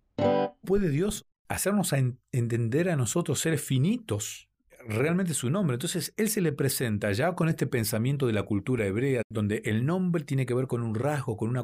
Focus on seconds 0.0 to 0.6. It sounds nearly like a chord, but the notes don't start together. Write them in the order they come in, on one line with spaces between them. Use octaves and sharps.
D3 G3 B3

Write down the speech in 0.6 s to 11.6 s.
puede Dios hacernos entender a nosotros seres finitos? realmente su nombre. Entonces él se le presenta ya con este pensamiento de la cultura hebrea, donde el nombre tiene que ver con un rasgo, con una